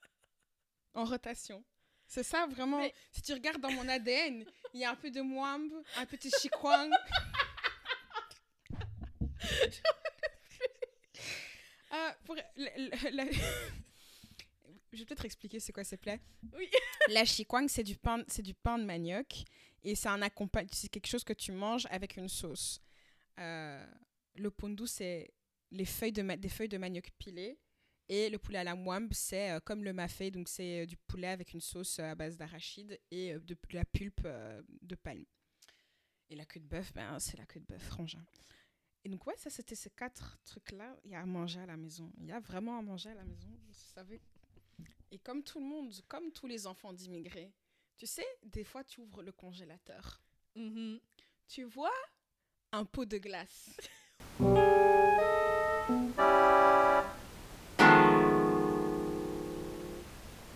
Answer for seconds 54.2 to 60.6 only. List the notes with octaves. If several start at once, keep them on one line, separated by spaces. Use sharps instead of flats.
B1 B2 G3
G#4 G#5
A4 D#5
B3
G3 C#4 E4 G4 D5
D#3 F3 G#3 A3 B3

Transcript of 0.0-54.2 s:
en rotation. C'est ça vraiment. Mais- Si tu regardes dans mon ADN, il y a un peu de mwamb, un peu de chikwang. Euh, pour Je vais peut-être expliquer c'est quoi ces plats. Oui. La chikwang, c'est du pain, c'est du pain de manioc et c'est un c'est quelque chose que tu manges avec une sauce. Euh, le pondu, c'est les feuilles de des feuilles de manioc pilées. Et le poulet à la moimbe, c'est euh, comme le mafé, donc c'est euh, du poulet avec une sauce à base d'arachide et de, de la pulpe de palme. Et la queue de bœuf, ben, c'est la queue de bœuf, frangin. Et donc, ouais, ça, c'était ces quatre trucs-là. Il y a à manger à la maison. Il y a vraiment à manger à la maison, vous savez. Et comme tout le monde, comme tous les enfants d'immigrés, tu sais, des fois, tu ouvres le congélateur. Mhm. Tu vois un pot de glace.